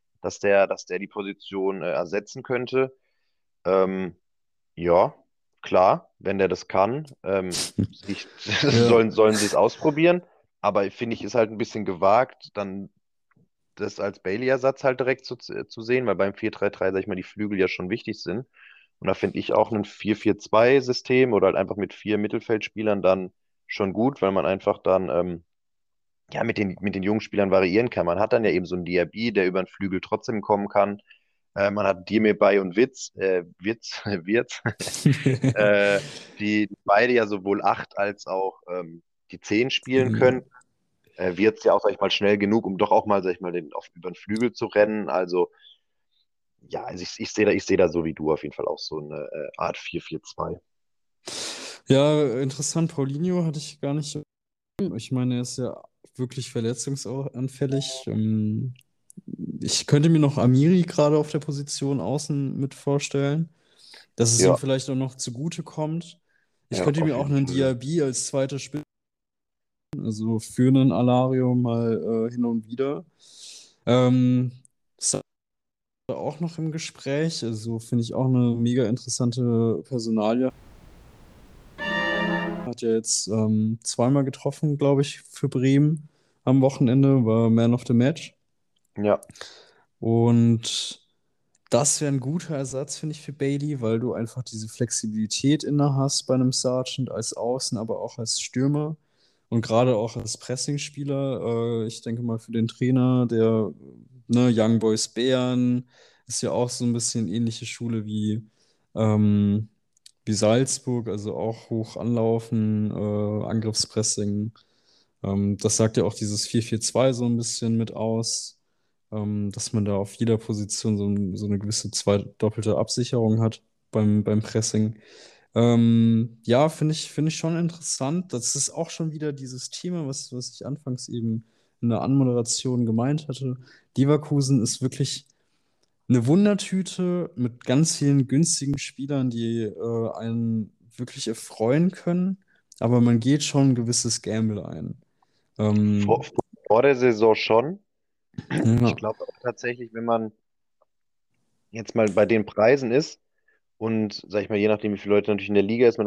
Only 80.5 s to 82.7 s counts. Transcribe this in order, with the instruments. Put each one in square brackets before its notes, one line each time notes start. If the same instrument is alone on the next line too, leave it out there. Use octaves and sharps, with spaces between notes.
[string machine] F3 G#3 E4 [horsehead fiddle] D5 A#5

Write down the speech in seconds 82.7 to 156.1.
Hat ja jetzt ähm, zweimal getroffen, glaube ich, für Bremen am Wochenende, war Man of the Match. Ja. Und das wäre ein guter Ersatz, finde ich, für Bailey, weil du einfach diese Flexibilität inne hast bei einem Sergeant als Außen, aber auch als Stürmer und gerade auch als Pressingspieler. Äh, ich denke mal für den Trainer, der ne, Young Boys Bären ist ja auch so ein bisschen ähnliche Schule wie, ähm, wie Salzburg, also auch hoch anlaufen, äh, Angriffspressing. Ähm, das sagt ja auch dieses 4-4-2 so ein bisschen mit aus, ähm, dass man da auf jeder Position so, so eine gewisse zweidoppelte Absicherung hat beim, beim Pressing. Ähm, ja, finde ich, finde ich schon interessant. Das ist auch schon wieder dieses Thema, was, was ich anfangs eben in der Anmoderation gemeint hatte. Leverkusen ist wirklich eine Wundertüte mit ganz vielen günstigen Spielern, die äh, einen wirklich erfreuen können, aber man geht schon ein gewisses Gamble ein. Ähm, Vor, vor der Saison schon. Ja, Ich glaube auch tatsächlich, wenn man jetzt mal bei den Preisen ist und, sag ich mal, je nachdem, wie viele Leute natürlich in der Liga ist, man,